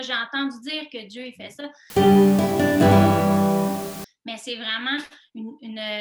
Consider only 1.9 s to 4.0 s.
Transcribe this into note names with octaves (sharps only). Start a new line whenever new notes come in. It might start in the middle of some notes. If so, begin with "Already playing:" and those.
C#3 G3 D4 G4
E4
D4
G2 E3 G3 C#4 E4
E4